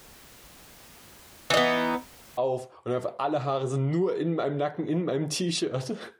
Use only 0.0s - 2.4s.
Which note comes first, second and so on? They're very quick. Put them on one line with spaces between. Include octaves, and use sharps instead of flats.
E3 D#4 B3